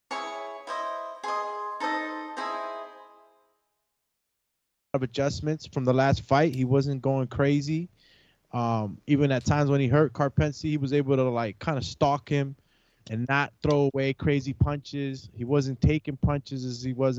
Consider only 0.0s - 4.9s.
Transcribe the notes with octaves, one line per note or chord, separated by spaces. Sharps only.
E4 G#4 C#5 C#6
E4 C5 D#5
G#4 D#5 C6
D#4 A4 C5 D#5
E4 G#4 C5 D#5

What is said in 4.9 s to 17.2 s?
of adjustments from the last fight. He wasn't going crazy. Um, even at times when he hurt Karpency, he was able to like kind of stalk him and not throw away crazy punches. He wasn't taking punches as he was